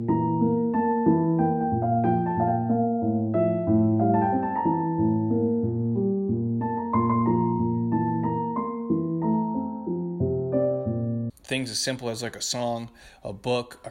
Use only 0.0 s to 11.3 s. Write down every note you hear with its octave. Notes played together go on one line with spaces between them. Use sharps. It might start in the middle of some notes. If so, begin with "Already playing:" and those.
Already playing: A#2
E3 A#5
A#3
A#3 A5
E3
A#3 G5
G5
A#2
F5
F3 G5
A5
A#2 F5
G5
A#3 F5
A2
F3 E5
A2
G3 F5
A5
G5
C4
A5
A#5
E3 A5
A2
A#3
A#2
G3
A#2
A#3 A5
A#5
A#2 C6
C6
F3 A#5
A#2
E3 A5
A#3 A#5
A#3 C6
E3
A3 A#5
C4
F3
C3
C4 D5
A#2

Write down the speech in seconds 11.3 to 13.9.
things as simple as like a song, a book, a